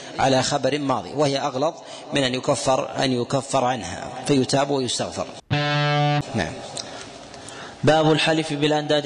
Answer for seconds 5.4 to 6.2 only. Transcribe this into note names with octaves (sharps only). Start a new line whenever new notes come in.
D3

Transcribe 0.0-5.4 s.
على خبر ماضي وهي أغلظ من أن يكفر أن يكفر عنها فيتاب ويستغفر.